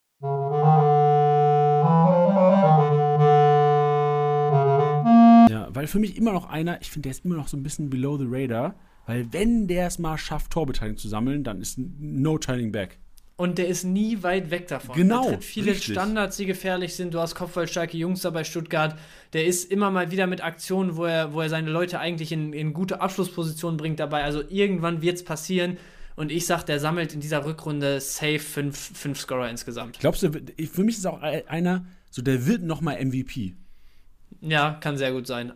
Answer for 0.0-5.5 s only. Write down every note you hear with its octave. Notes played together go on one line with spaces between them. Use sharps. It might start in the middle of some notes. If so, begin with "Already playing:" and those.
C#3
C#3
D3
D#3
D3
E3
F#3
F3
G3
F#3
G3
D#3
D3
D3
D3
C#3
C#3
D3
A#3